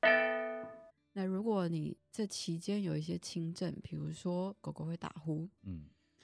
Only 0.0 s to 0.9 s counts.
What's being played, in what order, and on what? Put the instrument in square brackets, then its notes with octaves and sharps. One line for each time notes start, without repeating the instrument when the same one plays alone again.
[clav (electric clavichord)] B3 A4 G5 [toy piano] E5